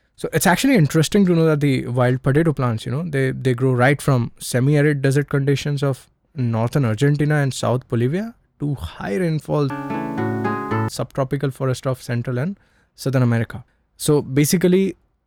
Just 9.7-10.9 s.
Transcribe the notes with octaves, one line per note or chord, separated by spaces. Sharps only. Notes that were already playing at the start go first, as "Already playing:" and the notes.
Already playing: C#3 D4
E3 A3
A2 F#4
G#3 G#4
A2 A4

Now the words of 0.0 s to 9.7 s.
So it's actually interesting to know that the wild potato plants, you know, they, they grow right from semi-arid desert conditions of northern Argentina and South Bolivia to high rainfall